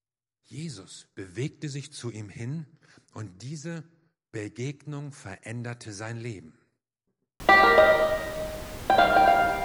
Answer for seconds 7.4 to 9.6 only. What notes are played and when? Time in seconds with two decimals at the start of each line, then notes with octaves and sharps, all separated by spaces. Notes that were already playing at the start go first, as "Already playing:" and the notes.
7.49 G4
7.63 A#4
7.78 D#5
8.90 G5
8.98 D#3 G3 F5
9.16 G5
9.27 F5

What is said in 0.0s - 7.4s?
Jesus bewegte sich zu ihm hin und diese Begegnung veränderte sein Leben.